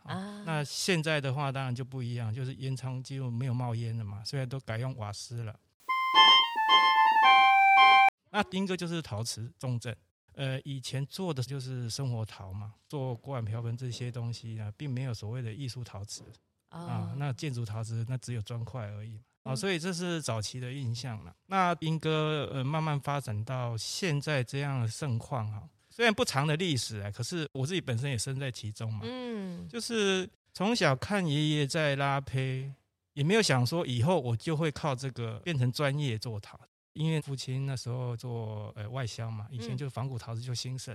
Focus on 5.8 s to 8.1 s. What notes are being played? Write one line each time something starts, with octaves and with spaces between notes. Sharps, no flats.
C6
A5 C6
A#5
A#5
A5
C6
C6
A#5
A5
G5 C6
C6